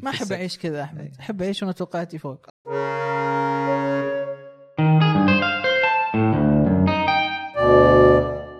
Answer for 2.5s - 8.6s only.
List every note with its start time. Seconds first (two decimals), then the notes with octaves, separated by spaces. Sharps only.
2.68 C#3 A#4
3.66 C#5
4.79 D#3
5.01 G#4
5.15 G2
5.28 C5
5.42 F5
5.64 C5
5.83 A5
6.14 A2
6.33 D2
6.66 F#2
6.87 D#4
7.08 G5
7.56 D2 B2 D5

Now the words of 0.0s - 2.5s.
ما أحب. أعيش كذا أحمد. أحب أعيش وأنا توقعاتي فوق.